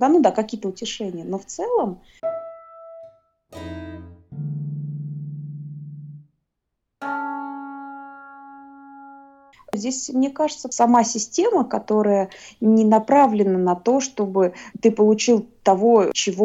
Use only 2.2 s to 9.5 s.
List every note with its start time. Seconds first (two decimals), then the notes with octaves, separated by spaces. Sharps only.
2.23 E5
3.52 F2 D#4 E4 D#5
4.32 D3 E3 G#3 A#3
7.02 D3 A3 C#4